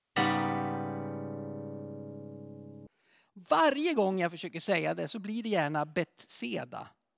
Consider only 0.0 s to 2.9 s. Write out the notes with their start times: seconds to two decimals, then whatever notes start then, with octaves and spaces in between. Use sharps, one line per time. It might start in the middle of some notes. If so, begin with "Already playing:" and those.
0.16 G#2 C#3 G3 B3 G4 A#5